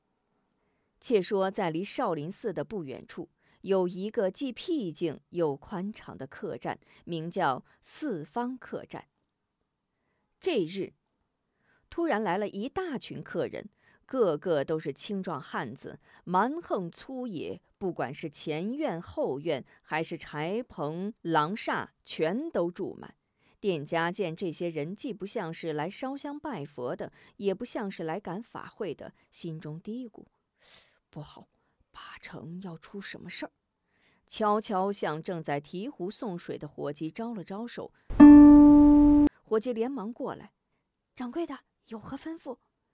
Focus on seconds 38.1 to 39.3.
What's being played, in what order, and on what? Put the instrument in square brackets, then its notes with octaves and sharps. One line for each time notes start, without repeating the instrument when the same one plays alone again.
[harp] D4